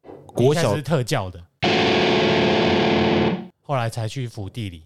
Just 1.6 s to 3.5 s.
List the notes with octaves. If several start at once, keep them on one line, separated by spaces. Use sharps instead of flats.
F#3 A3 F4 F#4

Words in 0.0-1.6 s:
国小是特教的，